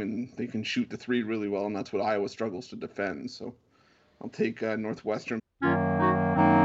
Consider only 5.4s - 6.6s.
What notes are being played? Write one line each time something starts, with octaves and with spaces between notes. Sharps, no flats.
F#2 D#3 F#3 A#3 C#4 F4
D#4 F#4
F#2 D#3 F#3 A#3 C4 D#4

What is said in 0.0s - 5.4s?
and they can shoot the three really well, and that's what Iowa struggles to defend. So I'll take uh, Northwestern